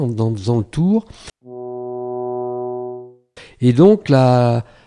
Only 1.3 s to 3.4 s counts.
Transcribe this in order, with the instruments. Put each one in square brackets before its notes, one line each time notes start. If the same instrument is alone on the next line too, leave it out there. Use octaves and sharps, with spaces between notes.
[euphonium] B2